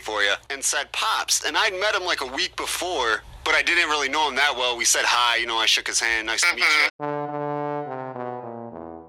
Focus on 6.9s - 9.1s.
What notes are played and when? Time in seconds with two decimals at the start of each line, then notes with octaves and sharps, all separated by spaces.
7.00 D3
7.29 D3
7.87 C3
8.15 B2
8.43 A#2
8.72 E2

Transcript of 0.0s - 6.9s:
for you. And said Pops. And I'd met him like a week before, but I didn't really know him that well. We said hi. You know, I shook his hand. Nice to meet you.